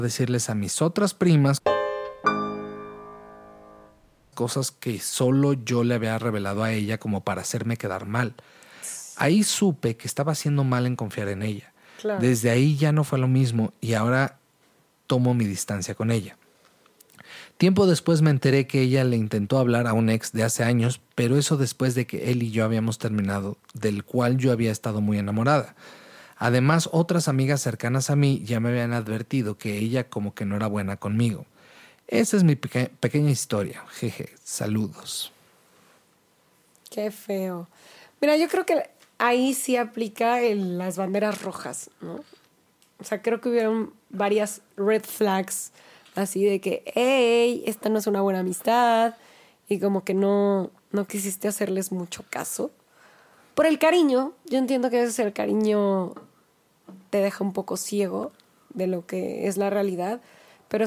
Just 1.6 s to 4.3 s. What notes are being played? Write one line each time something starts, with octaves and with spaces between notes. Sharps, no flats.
G#4 C5 D5
G#1 G#3 D6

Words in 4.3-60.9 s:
cosas que solo yo le había revelado a ella como para hacerme quedar mal. Ahí supe que estaba haciendo mal en confiar en ella. Desde ahí ya no fue lo mismo y ahora tomo mi distancia con ella. Tiempo después me enteré que ella le intentó hablar a un ex de hace años, pero eso después de que él y yo habíamos terminado, del cual yo había estado muy enamorada. Además, otras amigas cercanas a mí ya me habían advertido que ella como que no era buena conmigo. Esa es mi pequeña historia. Jeje, saludos. Qué feo. Mira, yo creo que ahí sí aplica las banderas rojas, ¿no? O sea, creo que hubieron varias red flags, así de que, hey, esta no es una buena amistad, y como que no, no quisiste hacerles mucho caso. Por el cariño, yo entiendo que a veces el cariño te deja un poco ciego de lo que es la realidad, pero